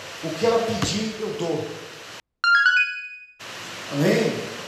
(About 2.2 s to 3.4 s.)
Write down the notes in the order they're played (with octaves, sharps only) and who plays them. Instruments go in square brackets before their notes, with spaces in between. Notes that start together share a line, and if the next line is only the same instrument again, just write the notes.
[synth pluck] F6
G#6
F#6
D#7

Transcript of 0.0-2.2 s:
o que ela pedir, eu dou.